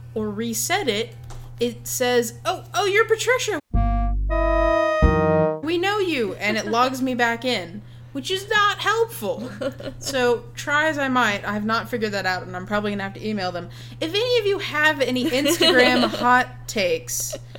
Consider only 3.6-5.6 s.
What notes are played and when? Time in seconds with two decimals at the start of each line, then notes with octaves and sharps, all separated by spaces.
3.74 G1 A#3
4.31 E4 D#5
5.02 F#2 D#3 E3